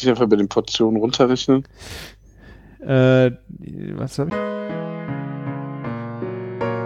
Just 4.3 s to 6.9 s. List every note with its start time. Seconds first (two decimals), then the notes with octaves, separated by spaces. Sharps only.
4.31 G#3 B4 D#5
4.69 E3
5.08 C#3
5.46 C#3
5.84 A#2
6.22 F#3
6.61 A#2 A#4 C#5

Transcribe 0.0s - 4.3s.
nicht einfach bei den Portionen runterrechnen? Äh, was habe